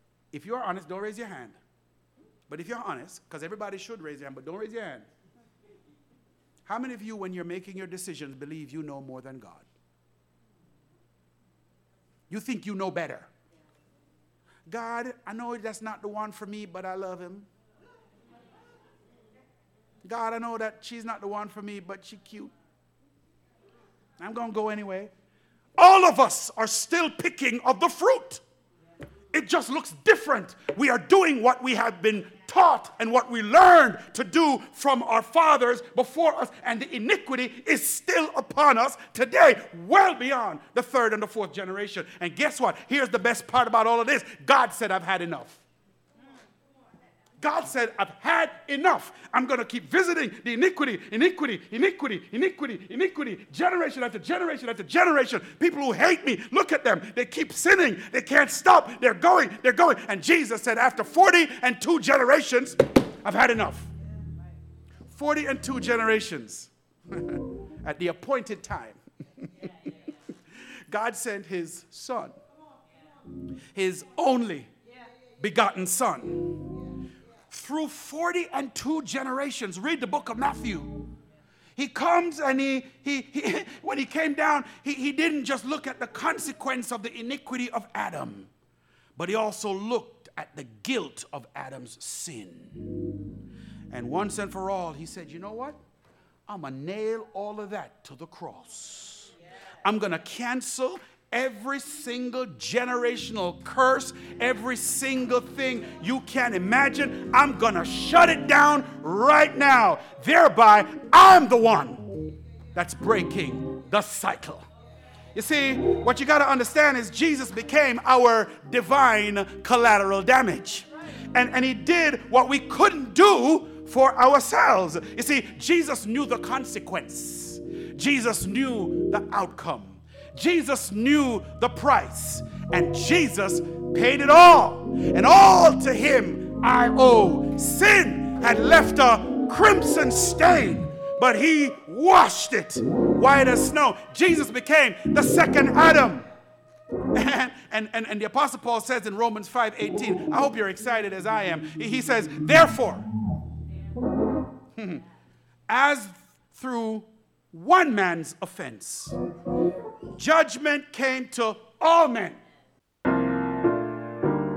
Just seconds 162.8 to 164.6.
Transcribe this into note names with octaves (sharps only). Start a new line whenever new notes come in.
C2 C3 F3 A#3 F4
A#2 A3 D4 F4
D2 D3 G3 A#3 D#4